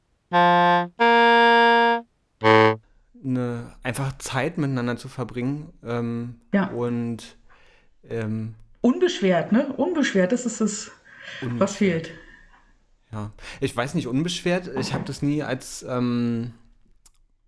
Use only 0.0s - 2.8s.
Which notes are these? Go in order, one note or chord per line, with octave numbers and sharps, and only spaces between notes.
F3
A#3
A2